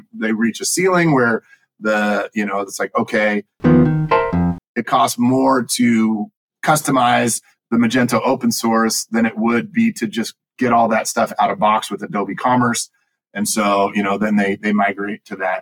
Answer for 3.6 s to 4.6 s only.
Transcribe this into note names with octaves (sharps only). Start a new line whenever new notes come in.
E2 D#3 F3 B3
D#3
A#4 C5 E5 A5 A#5 C6
F2